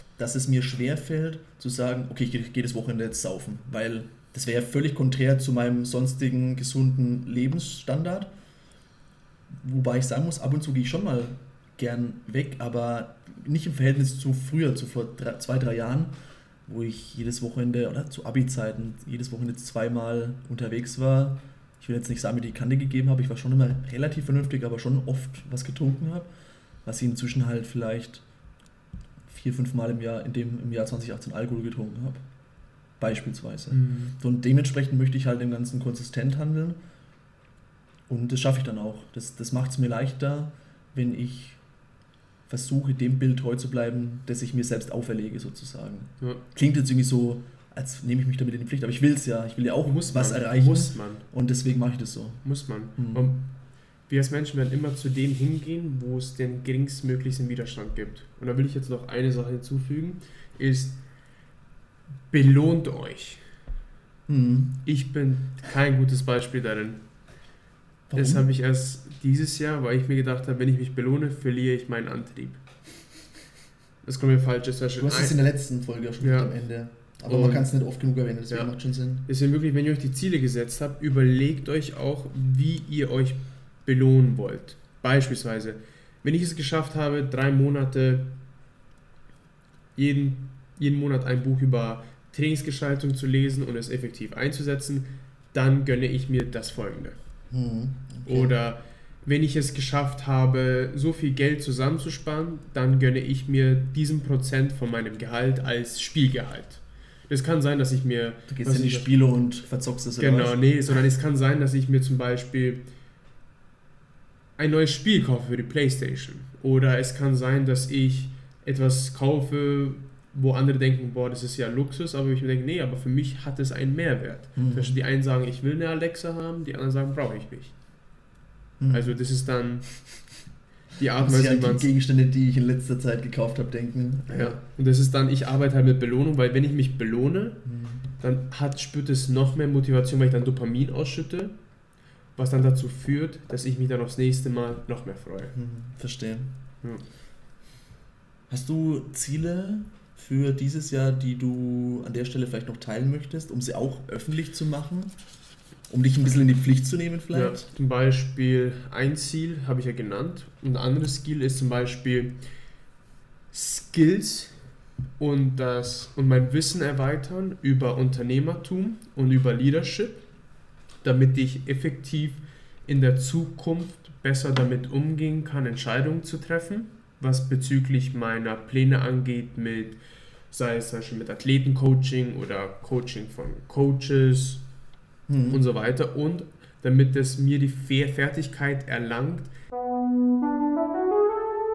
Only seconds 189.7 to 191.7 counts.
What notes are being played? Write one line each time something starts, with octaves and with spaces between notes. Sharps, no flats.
B3
D4
D4
E4
F#4
G#4
A4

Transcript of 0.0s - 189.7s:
dass es mir schwerfällt zu sagen, okay, ich gehe geh das Wochenende jetzt saufen, weil das wäre ja völlig konträr zu meinem sonstigen gesunden Lebensstandard. Wobei ich sagen muss, ab und zu gehe ich schon mal gern weg, aber nicht im Verhältnis zu früher, zu vor drei, zwei, drei Jahren, wo ich jedes Wochenende oder zu Abi-Zeiten jedes Wochenende zweimal unterwegs war. Ich will jetzt nicht sagen, mir die Kante gegeben habe, ich war schon immer relativ vernünftig, aber schon oft was getrunken habe, was ich inzwischen halt vielleicht vier, fünf Mal im Jahr, in dem im Jahr 2018 Alkohol getrunken habe. Beispielsweise. Hm. So, und dementsprechend möchte ich halt im Ganzen konsistent handeln. Und das schaffe ich dann auch. Das, das macht es mir leichter, wenn ich versuche, dem Bild treu zu bleiben, das ich mir selbst auferlege, sozusagen. Ja. Klingt jetzt irgendwie so, als nehme ich mich damit in die Pflicht, aber ich will es ja. Ich will ja auch Muss was man. erreichen. Muss man. Und deswegen mache ich das so. Muss man. Mhm. Und wir als Menschen werden immer zu dem hingehen, wo es den geringstmöglichsten Widerstand gibt. Und da will ich jetzt noch eine Sache hinzufügen, ist, belohnt euch. Mhm. Ich bin kein gutes Beispiel darin. Warum? Das habe ich erst dieses Jahr, weil ich mir gedacht habe, wenn ich mich belohne, verliere ich meinen Antrieb. Das kommt mir falsch. Das du schon hast es in der letzten Folge auch schon Ja. am Ende. Aber Und- man kann es nicht oft genug erwähnen, deswegen Ja. macht schon Sinn. Deswegen wirklich, wenn ihr euch die Ziele gesetzt habt, überlegt euch auch, wie ihr euch belohnen wollt. Beispielsweise, wenn ich es geschafft habe, drei Monate jeden, jeden Monat ein Buch über Trainingsgestaltung zu lesen und es effektiv einzusetzen, dann gönne ich mir das folgende. Mhm. Okay. Oder wenn ich es geschafft habe, so viel Geld zusammenzusparen, dann gönne ich mir diesen Prozent von meinem Gehalt als Spielgehalt. Das kann sein, dass ich mir. du gehst in die Spiele und verzockst es oder Genau, was? nee, sondern es kann sein, dass ich mir zum Beispiel ein neues Spiel kaufe für die Playstation. Oder es kann sein, dass ich etwas kaufe, wo andere denken, boah, das ist ja Luxus, aber ich mir denke, nee, aber für mich hat es einen Mehrwert. Mhm. Zum Beispiel die einen sagen, ich will eine Alexa haben, die anderen sagen, brauche ich nicht. Mhm. Also das ist dann die Art Weise, wie an man die Gegenstände, die ich in letzter Zeit gekauft habe, denken. ja. Und das ist dann, ich arbeite halt mit Belohnung, weil wenn ich mich belohne, Mhm. dann hat, spürt es noch mehr Motivation, weil ich dann Dopamin ausschütte, was dann dazu führt, dass ich mich dann aufs nächste Mal noch mehr freue. Mhm, Verstehe. Ja. Hast du Ziele für dieses Jahr, die du an der Stelle vielleicht noch teilen möchtest, um sie auch öffentlich zu machen? Um dich ein bisschen in die Pflicht zu nehmen Ja, vielleicht? zum Beispiel ein Ziel habe ich ja genannt und ein anderes Ziel ist zum Beispiel Skills und, das, und mein Wissen erweitern über Unternehmertum und über Leadership, damit ich effektiv in der Zukunft besser damit umgehen kann, Entscheidungen zu treffen, was bezüglich meiner Pläne angeht, mit, sei es zum Beispiel mit Athletencoaching oder Coaching von Coaches, Mhm. und so weiter und damit es mir die Fe- Fertigkeit erlangt,